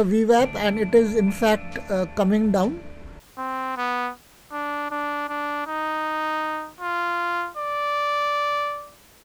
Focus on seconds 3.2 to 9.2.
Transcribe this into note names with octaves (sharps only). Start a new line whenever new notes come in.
C4
B3
D4
D4
D4
D#4
F4
D5